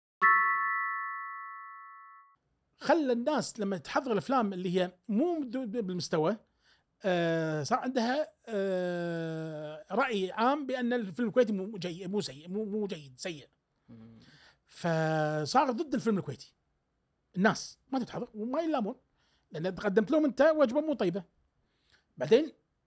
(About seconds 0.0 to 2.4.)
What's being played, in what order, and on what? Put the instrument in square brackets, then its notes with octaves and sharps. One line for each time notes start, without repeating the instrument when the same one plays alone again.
[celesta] C#6 E6 A6 B6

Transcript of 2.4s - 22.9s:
خلى الناس لما تحضر الأفلام اللي هي مو بالمستوى آه صار عندها آه رأي عام بأن الفيلم الكويتي مو جيد مو سيء مو مو جيد سيء. فصار ضد الفيلم الكويتي. الناس ما تتحضر وما يلامون لأن قدمت لهم أنت وجبة مو طيبة. بعدين